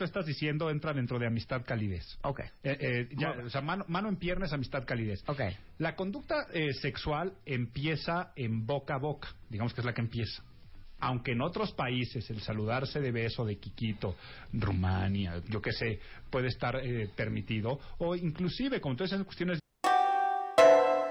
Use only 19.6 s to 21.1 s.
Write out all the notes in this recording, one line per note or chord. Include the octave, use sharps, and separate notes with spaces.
F#4 G4
B2 D4 C5 E5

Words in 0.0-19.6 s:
estás diciendo entra dentro de amistad calidez. Ok. Eh, eh, ya, o sea, mano, mano en pierna es amistad calidez. Ok. La conducta eh, sexual empieza en boca a boca, digamos que es la que empieza. Aunque en otros países el saludarse de beso, de quiquito, Rumania, yo qué sé, puede estar eh, permitido, o inclusive, como todas esas cuestiones